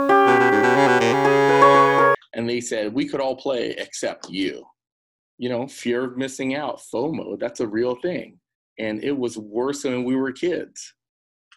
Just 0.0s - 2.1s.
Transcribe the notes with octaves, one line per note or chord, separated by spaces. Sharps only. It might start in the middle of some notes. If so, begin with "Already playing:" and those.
Already playing: C#4
G4
B2
B2
G#2
B2
C#3
B2
A#2
C#3
G#4
B4
C#5
B4
A#4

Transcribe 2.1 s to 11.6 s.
and they said, We could all play except you. You know, fear of missing out, FOMO, that's a real thing. And it was worse when we were kids